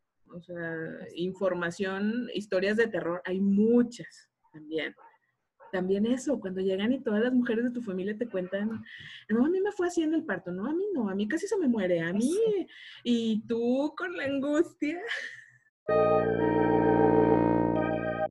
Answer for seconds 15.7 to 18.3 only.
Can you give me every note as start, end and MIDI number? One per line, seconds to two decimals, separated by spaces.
15.89 18.23 34
15.89 17.35 69
15.89 16.20 75
15.89 17.35 79
16.38 18.12 63
17.76 18.26 75
17.76 18.26 79